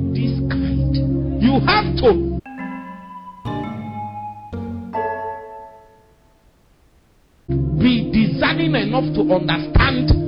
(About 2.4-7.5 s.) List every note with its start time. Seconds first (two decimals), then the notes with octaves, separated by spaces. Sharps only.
2.46 C4
2.58 F#3 G#3 C4 B5
3.45 A#2 D3 G3 D#5 G#5 C6 D6
3.64 G#2 A3
4.53 F#2 A#3
4.93 A4 C#5 E5 A5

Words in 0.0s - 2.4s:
This kind. You have to